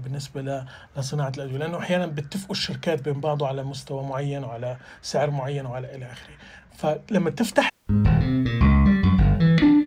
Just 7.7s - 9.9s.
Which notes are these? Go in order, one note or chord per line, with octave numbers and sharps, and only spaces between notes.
G#2
D#1
C3
A#2
C#2
G3
F#2
G1
E3
D4